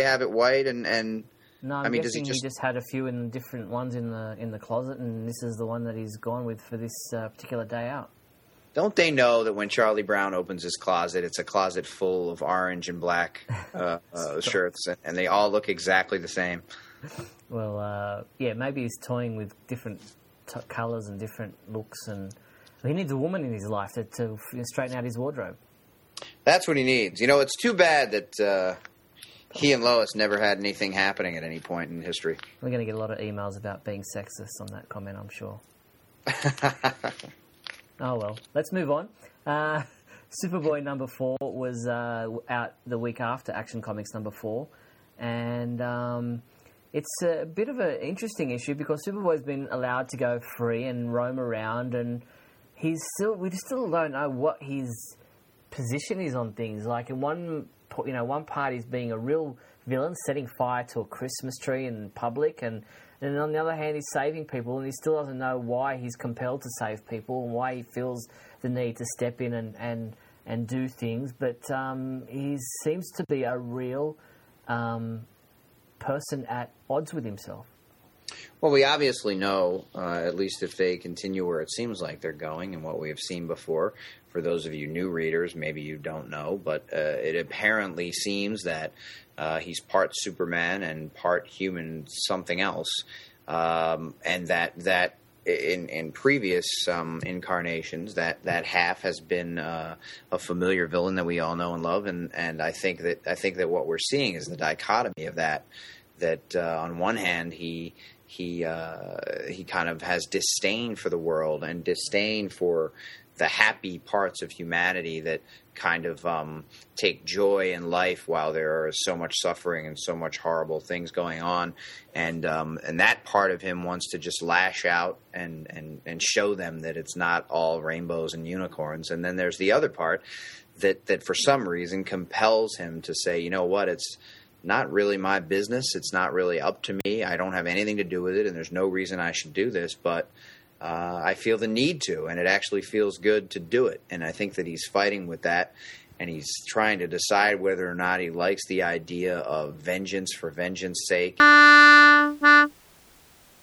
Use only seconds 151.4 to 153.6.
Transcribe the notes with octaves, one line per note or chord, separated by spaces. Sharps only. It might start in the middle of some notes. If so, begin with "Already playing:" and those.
Already playing: D4
D4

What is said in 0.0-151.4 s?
have it white and and No, I'm I mean, guessing he he just? just had a few in different ones in the in the closet, and this is the one that he's gone with for this uh, particular day out. Don't they know that when Charlie Brown opens his closet, it's a closet full of orange and black uh, uh, shirts, and, they all look exactly the same? Well, uh, yeah, maybe he's toying with different t- colours and different looks, and he needs a woman in his life to, to straighten out his wardrobe. That's what he needs. You know, it's too bad that uh, he and Lois never had anything happening at any point in history. We're going to get a lot of emails about being sexist on that comment, I'm sure. Oh well, let's move on. Uh, Superboy number four was uh, out the week after Action Comics number four, and um, it's a bit of an interesting issue because Superboy's been allowed to go free and roam around, and he's still we still don't know what his position is on things. Like in one, you know, one part he's being a real villain, setting fire to a Christmas tree in public, and and on the other hand, he's saving people, and he still doesn't know why he's compelled to save people and why he feels the need to step in and and, and do things. But um, he seems to be a real um, person at odds with himself. Well, we obviously know, uh, at least if they continue where it seems like they're going and what we have seen before. For those of you new readers, maybe you don't know, but uh, it apparently seems that uh, he's part Superman and part human something else, um, and that that in in previous um, incarnations that that half has been uh, a familiar villain that we all know and love, and and I think that I think that what we're seeing is the dichotomy of that. That uh, on one hand he he uh, he kind of has disdain for the world and disdain for the happy parts of humanity that kind of um, take joy in life while there is so much suffering and so much horrible things going on, and um, and that part of him wants to just lash out and and and show them that it's not all rainbows and unicorns. And then there's the other part that that for some reason compels him to say, you know what, it's not really my business. It's not really up to me. I don't have anything to do with it, and there's no reason I should do this. But uh, I feel the need to, and it actually feels good to do it. And I think that he's fighting with that, and he's trying to decide whether or not he likes the idea of vengeance for vengeance sake